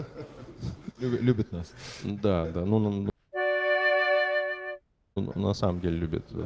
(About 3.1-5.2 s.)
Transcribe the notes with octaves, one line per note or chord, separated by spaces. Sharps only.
F#4 D5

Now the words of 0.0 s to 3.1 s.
Люб- Любят нас. Да, да, ну, ну,